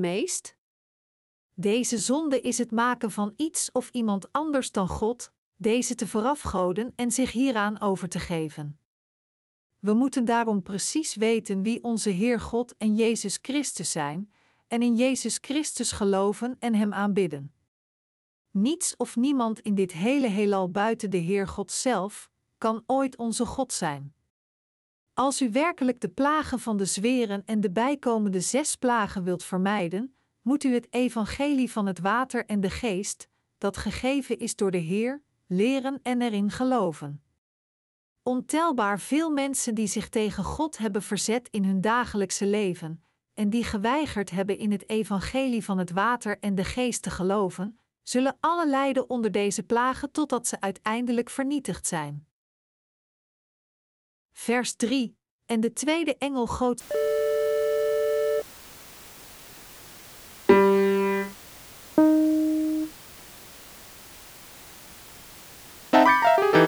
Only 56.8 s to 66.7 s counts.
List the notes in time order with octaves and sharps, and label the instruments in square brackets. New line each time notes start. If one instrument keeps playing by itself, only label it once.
[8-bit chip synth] A4 D5
[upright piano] G3
[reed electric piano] D#4
[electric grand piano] C4 D#4 E5 F#5 A5
B5 D6 G6 A6 C#7
E5 F5 A#5
G4 G#4
E3 D#4 G4 A4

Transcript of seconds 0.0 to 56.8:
meest? Deze zonde is het maken van iets of iemand anders dan God, deze te verafgoden en zich hieraan over te geven. We moeten daarom precies weten wie onze Heer God en Jezus Christus zijn, en in Jezus Christus geloven en Hem aanbidden. Niets of niemand in dit hele heelal buiten de Heer God zelf kan ooit onze God zijn. Als u werkelijk de plagen van de zweren en de bijkomende zes plagen wilt vermijden, moet u het evangelie van het water en de geest, dat gegeven is door de Heer, leren en erin geloven. Ontelbaar veel mensen die zich tegen God hebben verzet in hun dagelijkse leven en die geweigerd hebben in het evangelie van het water en de geest te geloven, zullen alle lijden onder deze plagen totdat ze uiteindelijk vernietigd zijn. Vers 3: En de tweede engel goot